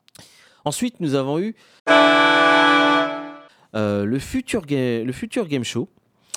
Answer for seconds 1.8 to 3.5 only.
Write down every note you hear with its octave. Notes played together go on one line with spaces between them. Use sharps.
D3 E3 D4 E4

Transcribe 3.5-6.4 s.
le Future Ga- le Future Game Show.